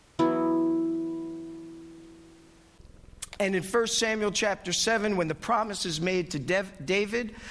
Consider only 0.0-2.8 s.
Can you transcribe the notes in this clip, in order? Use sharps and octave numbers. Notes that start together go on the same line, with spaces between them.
E3 F#3 B3 E4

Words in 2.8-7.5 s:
And in 1 Samuel chapter 7, when the promise is made to David,